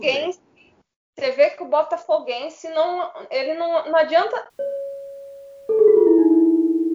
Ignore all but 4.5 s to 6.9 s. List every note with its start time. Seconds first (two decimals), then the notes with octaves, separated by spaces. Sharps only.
4.59 C#5
5.69 A4
5.79 G#4
5.88 F#4
5.97 F4
6.06 E4
6.18 D#4
6.31 E4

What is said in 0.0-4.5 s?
Você vê que o Botafoguense não. Ele não, não adianta.